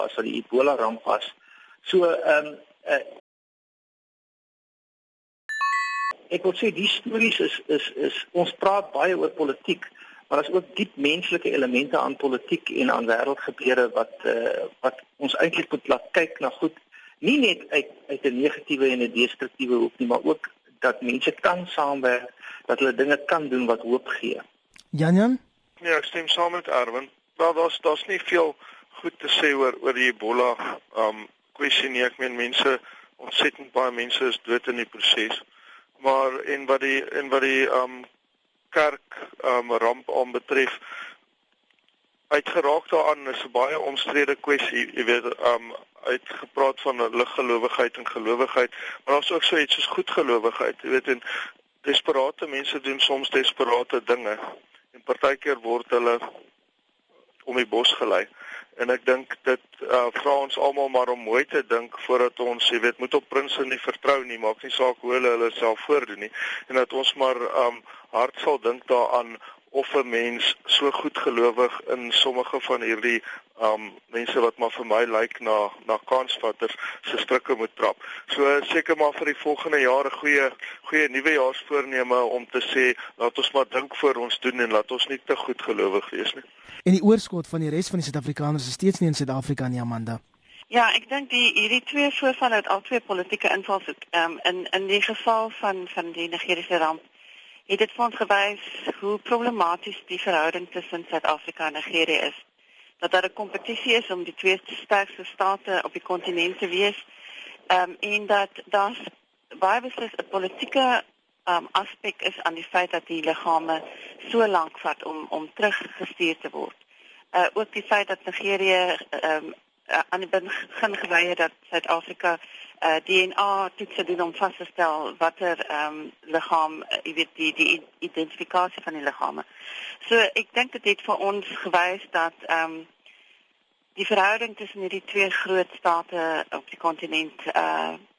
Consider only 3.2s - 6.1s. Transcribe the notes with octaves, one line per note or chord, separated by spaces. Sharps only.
A6
C#6
B6